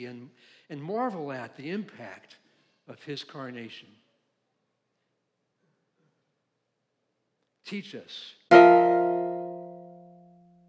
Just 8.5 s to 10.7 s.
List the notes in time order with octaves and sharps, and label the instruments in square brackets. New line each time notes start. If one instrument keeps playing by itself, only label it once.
[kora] F3 A#4 D#5 E5